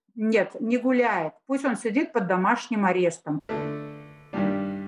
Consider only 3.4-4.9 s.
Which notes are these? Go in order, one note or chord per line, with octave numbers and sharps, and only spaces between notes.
D3 A3 D4
G2 D#3 G3 D4